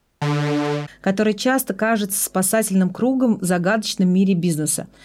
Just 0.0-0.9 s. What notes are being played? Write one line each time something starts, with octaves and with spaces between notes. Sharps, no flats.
D3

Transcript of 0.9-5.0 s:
которое часто кажется спасательным кругом в загадочном мире бизнеса.